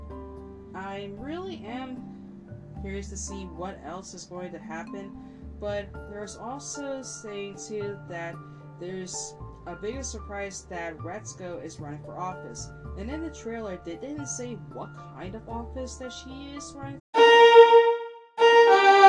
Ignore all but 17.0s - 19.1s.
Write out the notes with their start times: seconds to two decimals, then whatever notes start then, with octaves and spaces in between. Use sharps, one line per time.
17.15 A#4
18.39 A#4
18.70 G4